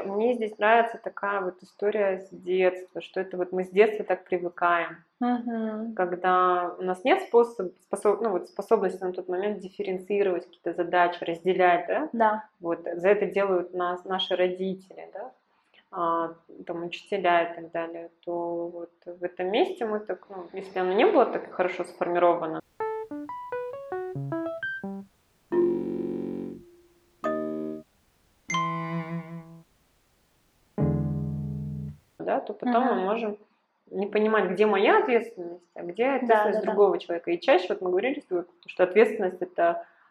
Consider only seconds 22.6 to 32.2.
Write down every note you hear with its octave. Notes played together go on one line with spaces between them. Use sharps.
A4
D4
B5
B4
C#5
F#4
C#3
E4
E5
G6
G3
F#1 E4 F4
D#2 D#5 D#6
E3 C6 C7
E2 D3 G#3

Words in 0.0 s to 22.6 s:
мне здесь нравится такая вот история с детства, что это вот мы с детства так привыкаем, Мгм. когда у нас нет способ, способ, ну, вот способности на тот момент дифференцировать какие-то задачи, разделять, да, Да. вот за это делают нас наши родители, да, а, там учителя и так далее, то вот в этом месте мы так, ну, если оно не было так хорошо сформировано,